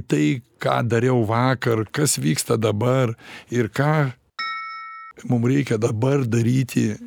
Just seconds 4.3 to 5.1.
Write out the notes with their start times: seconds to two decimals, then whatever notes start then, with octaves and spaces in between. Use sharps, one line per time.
4.39 E6 A#6 C#7